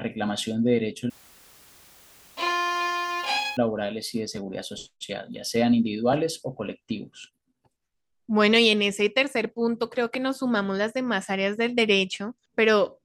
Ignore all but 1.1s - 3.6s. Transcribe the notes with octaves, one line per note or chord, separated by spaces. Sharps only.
F4
G#5